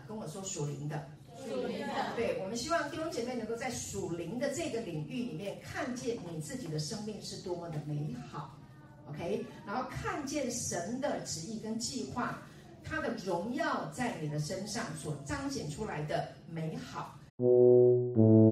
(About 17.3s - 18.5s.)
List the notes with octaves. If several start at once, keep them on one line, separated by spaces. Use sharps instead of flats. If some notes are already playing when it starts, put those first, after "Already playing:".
B2
A2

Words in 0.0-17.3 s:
跟我说属灵的，属灵的。对，我们希望弟兄姐妹能够在属灵的这个领域里面，看见你自己的生命是多么的美好。OK，然后看见神的旨意跟计划，他的荣耀在你的身上所彰显出来的美好。